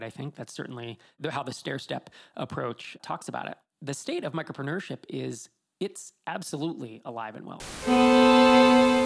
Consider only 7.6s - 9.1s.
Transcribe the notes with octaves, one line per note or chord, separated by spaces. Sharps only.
B3 A4 C5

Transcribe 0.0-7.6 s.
I think that's certainly the, how the stair step approach talks about it. The state of micropreneurship is it's absolutely alive and well.